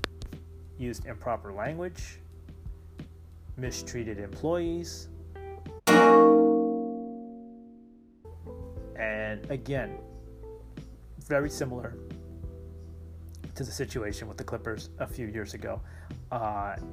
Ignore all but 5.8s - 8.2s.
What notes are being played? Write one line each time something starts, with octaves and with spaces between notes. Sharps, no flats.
F#3 A#3 C#4 D#4 F#4